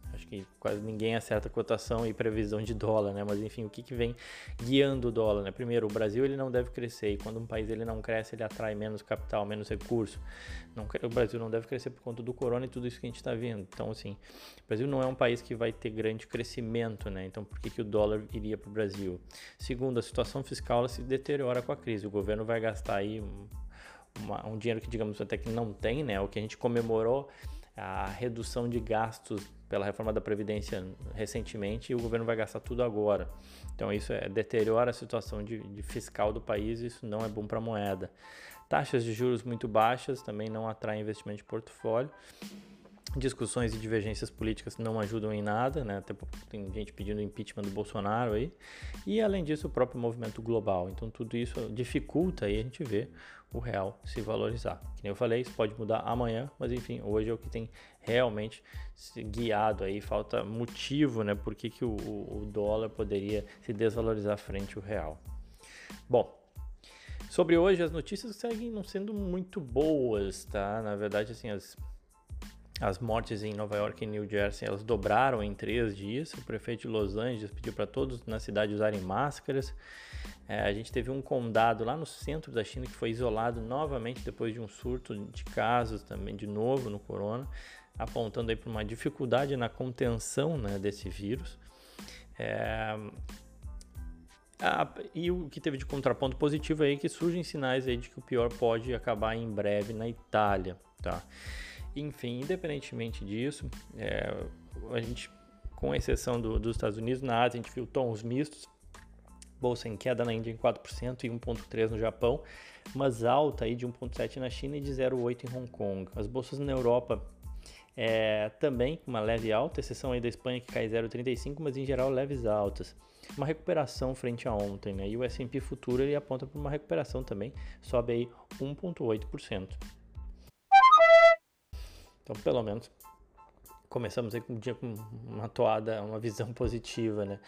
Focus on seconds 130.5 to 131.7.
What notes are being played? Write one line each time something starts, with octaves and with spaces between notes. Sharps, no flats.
G5
C6
D#6
E5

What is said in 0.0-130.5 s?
Acho que quase ninguém acerta cotação e previsão de dólar, né? Mas enfim, o que, que vem guiando o dólar, né? Primeiro, o Brasil ele não deve crescer e quando um país ele não cresce, ele atrai menos capital, menos recurso. Não, o Brasil não deve crescer por conta do corona e tudo isso que a gente está vendo. Então, assim, o Brasil não é um país que vai ter grande crescimento, né? Então, por que, que o dólar iria para o Brasil? Segundo, a situação fiscal se deteriora com a crise. O governo vai gastar aí um, uma, um dinheiro que, digamos, até que não tem, né? O que a gente comemorou a redução de gastos pela reforma da Previdência recentemente e o governo vai gastar tudo agora. Então isso é, deteriora a situação de, de fiscal do país e isso não é bom para a moeda. Taxas de juros muito baixas também não atraem investimento de portfólio. Discussões e divergências políticas não ajudam em nada, né? Tem gente pedindo impeachment do Bolsonaro aí. E além disso, o próprio movimento global. Então tudo isso dificulta aí a gente ver o real se valorizar. Que nem eu falei, isso pode mudar amanhã, mas enfim, hoje é o que tem realmente guiado aí, falta motivo, né? Por que, que o, o dólar poderia se desvalorizar frente ao real. Bom, Sobre hoje, as notícias seguem não sendo muito boas, tá? Na verdade, assim, as as mortes em Nova York e New Jersey elas dobraram em três dias. O prefeito de Los Angeles pediu para todos na cidade usarem máscaras. É, a gente teve um condado lá no centro da China que foi isolado novamente depois de um surto de casos também de novo no corona, apontando aí para uma dificuldade na contenção né, desse vírus. É, e o que teve de contraponto positivo aí é que surgem sinais aí de que o pior pode acabar em breve na Itália, tá? Enfim, independentemente disso, é, a gente, com exceção do, dos Estados Unidos, na Ásia a gente viu tons mistos, bolsa em queda na Índia em 4% e 1,3% no Japão, mas alta aí de 1,7% na China e de 0,8% em Hong Kong. As bolsas na Europa é, também com uma leve alta, exceção aí da Espanha que cai 0,35, mas em geral leves altas. Uma recuperação frente a ontem, né? E o S&P futuro ele aponta para uma recuperação também, sobe aí 1,8%.